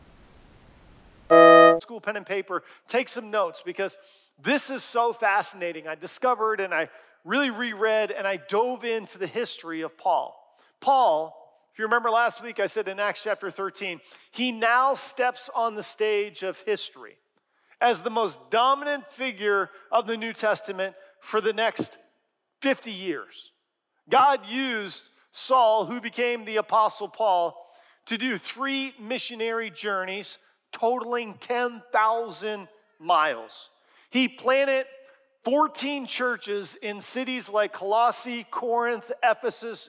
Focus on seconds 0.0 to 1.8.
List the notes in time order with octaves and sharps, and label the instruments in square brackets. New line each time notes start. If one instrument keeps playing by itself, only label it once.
[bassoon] E3 [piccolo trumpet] D#5